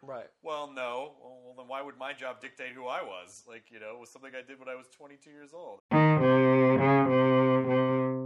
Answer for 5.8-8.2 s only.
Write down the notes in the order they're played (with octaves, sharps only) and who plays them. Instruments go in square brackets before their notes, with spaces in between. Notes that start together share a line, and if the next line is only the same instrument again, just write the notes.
[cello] D#3
C3
C#3
C3
C3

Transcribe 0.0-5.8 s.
Right. Well, no. Well, then why would my job dictate who I was? Like, you know, it was something I did when I was 22 years old.